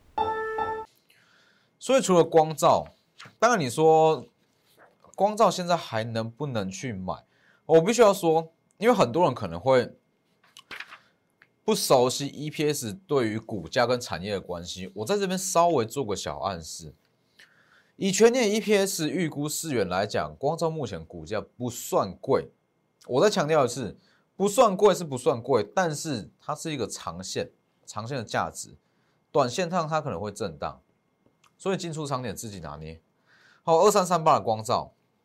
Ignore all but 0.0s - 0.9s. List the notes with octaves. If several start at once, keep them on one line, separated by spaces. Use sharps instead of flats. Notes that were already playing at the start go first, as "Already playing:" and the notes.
A4 A5
A5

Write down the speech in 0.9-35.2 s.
所以除了光照，当然你说光照现在还能不能去买？我必须要说，因为很多人可能会 不熟悉 EPS 对于股价跟产业的关系。我在这边稍微做个小暗示：以全年 EPS 预估四元来讲，光照目前股价不算贵。我在强调的是。不算贵是不算贵，但是它是一个长线，长线的价值，短线上它可能会震荡，所以进出场点自己拿捏。好，二三三八的光照